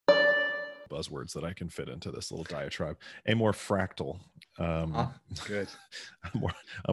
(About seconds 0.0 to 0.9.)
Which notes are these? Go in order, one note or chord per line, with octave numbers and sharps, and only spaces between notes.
D5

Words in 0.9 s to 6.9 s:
buzzwords that I can fit into this little diatribe, a more fractal, um, ah, good, a more, a